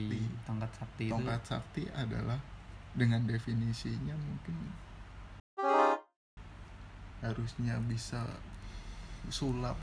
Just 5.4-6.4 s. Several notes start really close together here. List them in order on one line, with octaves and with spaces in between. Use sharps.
G4 C#4 G#4 D#4 F4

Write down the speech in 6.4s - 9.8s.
harusnya bisa sulap